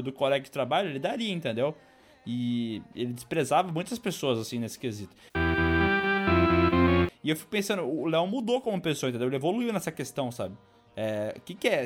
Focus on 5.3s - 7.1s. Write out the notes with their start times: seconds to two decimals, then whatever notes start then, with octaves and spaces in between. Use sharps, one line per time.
5.35 E2 G4
5.58 E2
5.80 G3
6.03 G3
6.27 F2 E4
6.50 F2
6.72 F2 C4
6.88 C#4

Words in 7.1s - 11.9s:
E eu fico pensando, o Léo mudou como pessoa, entendeu? Ele evoluiu nessa questão, sabe? É, o que, que é?